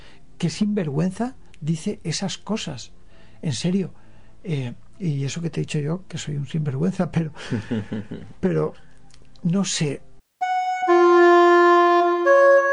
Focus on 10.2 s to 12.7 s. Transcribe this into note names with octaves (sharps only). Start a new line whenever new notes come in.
F#5
F4
C#5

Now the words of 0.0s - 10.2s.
Que sinvergüenza dice esas cosas. En serio. Eh, y eso que te he dicho yo, que soy un sinvergüenza, pero pero no sé